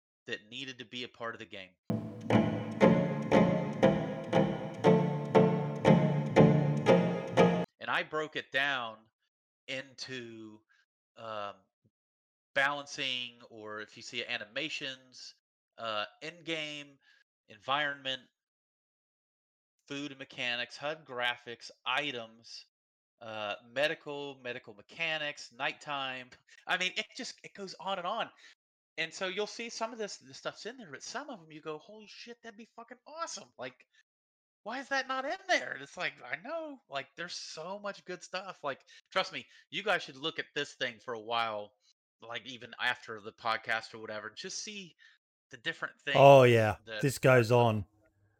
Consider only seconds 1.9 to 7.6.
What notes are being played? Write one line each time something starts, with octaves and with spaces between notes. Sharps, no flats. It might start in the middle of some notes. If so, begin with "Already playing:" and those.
Already playing: A1 G2 E3
A1 G2 E3
D2 C#3 F3 G#3
D2 C#3 F3 G#3
C2 C3 E3
C2 C3 E3
D3 F3 A3
D3 F3 A3
D2 D3 F3 G#3
D2 D3 F3 G#3
C3 F3 A#3 D#4 G#4
C3 F3 A#3 D#4 G#4